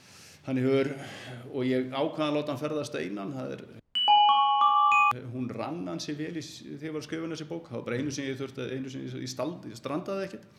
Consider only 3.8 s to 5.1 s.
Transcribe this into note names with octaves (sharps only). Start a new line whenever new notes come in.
F#7
G#5
C#6
D6
D#7